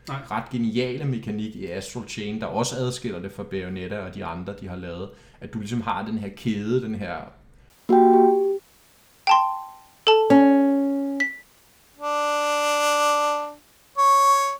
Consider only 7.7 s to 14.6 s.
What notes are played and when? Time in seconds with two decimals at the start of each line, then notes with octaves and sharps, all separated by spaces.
7.89 A#3 F#4 G4 G5
8.13 G4
9.27 G5 A5 C6
10.07 A4 A5
10.30 C#4
11.20 B6
11.97 D4
13.98 C#5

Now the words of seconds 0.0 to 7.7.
Nej. Ret geniale mekanik i Astral Chain, der også adskiller det fra Bayonetta og de andre, de har lavet. At du ligesom har den her kæde, den her